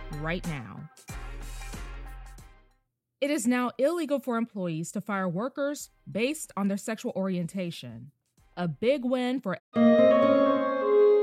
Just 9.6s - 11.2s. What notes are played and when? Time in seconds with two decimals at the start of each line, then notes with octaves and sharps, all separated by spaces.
9.75 A#3 D#5
9.98 C4
10.11 C#5
10.22 C#4
10.46 C5
10.81 G#4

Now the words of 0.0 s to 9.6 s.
right now. It is now illegal for employees to fire workers based on their sexual orientation a big win for